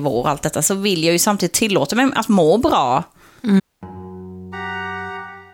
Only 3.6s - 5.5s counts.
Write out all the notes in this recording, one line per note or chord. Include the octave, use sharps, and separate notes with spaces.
F#2
G4 F#5 A#5